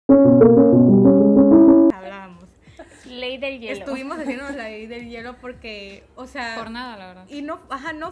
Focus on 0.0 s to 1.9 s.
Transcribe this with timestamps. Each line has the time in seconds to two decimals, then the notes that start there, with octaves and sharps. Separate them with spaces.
0.09 C#4
0.24 B2
0.41 A#3
0.56 C#4
0.72 B2
0.88 G3
1.04 C#4
1.19 G#3
1.36 C#4
1.51 E4
1.67 C#4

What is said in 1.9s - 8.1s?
hablábamos. Ley del hielo. Estuvimos haciendo la ley del hielo porque, o sea... Por nada, la verdad. Y no, ajá, no